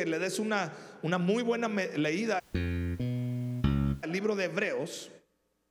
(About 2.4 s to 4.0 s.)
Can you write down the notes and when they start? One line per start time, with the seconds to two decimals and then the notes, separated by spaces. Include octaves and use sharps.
2.54 F2
3.00 B2
3.64 C#2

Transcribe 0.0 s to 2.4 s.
le des una, una muy buena leída